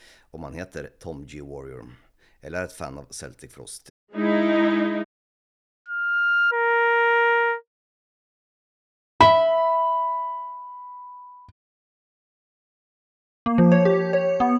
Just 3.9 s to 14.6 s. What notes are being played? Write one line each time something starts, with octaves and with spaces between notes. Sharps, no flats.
G#3 D#4 E4
F6
A#4
E5 B5
A#3
F3
C#5
G4
C#5
B3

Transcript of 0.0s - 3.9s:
om man heter Tom G. Warrior eller är ett fan av Celtic Frost.